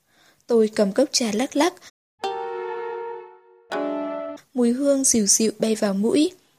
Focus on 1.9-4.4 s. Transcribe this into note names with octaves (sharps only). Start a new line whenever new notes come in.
F#4 G4 A4 A#4
F#3 G#3 D4 E5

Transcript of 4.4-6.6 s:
mùi hương dịu dịu bay vào mũi.